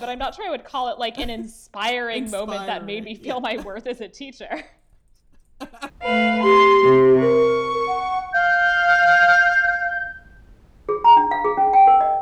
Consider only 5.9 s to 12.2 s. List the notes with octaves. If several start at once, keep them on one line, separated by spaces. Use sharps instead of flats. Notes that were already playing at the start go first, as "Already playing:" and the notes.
A3 B4 F5
G4 C6
C3 G4
A#4 C#6
F#5
F5 G6
G#4
A#5
D4
F5
G#4
C#4
G5
A#4
D#5